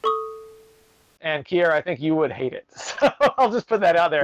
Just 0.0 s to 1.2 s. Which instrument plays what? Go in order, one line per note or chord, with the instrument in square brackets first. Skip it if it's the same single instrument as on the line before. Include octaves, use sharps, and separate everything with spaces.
[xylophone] A4 C#6 D#6